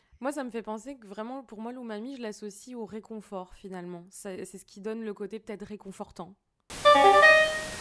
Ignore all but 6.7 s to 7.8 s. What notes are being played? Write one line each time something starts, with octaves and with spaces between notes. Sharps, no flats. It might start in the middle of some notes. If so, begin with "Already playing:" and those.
D5
C#4
G4
D5
D#5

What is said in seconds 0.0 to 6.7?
Moi, ça me fait penser que vraiment, pour moi, l'umami, je l'associe au réconfort finalement. C'est ce qui donne le côté peut-être réconfortant